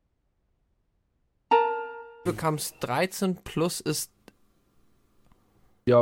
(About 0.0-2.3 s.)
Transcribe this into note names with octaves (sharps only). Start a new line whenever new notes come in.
A#4 A5 A#5